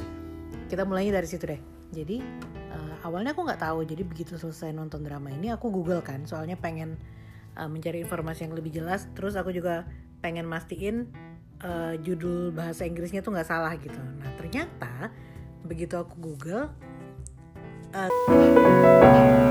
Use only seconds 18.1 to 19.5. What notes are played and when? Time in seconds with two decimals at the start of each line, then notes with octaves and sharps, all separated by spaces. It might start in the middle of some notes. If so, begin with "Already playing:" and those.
Already playing: B4
18.28 E2 E3 C#4
18.56 B4
18.65 C#3 F#3 B3 C#5
18.83 E5
19.01 C#2 B2 A3 C#5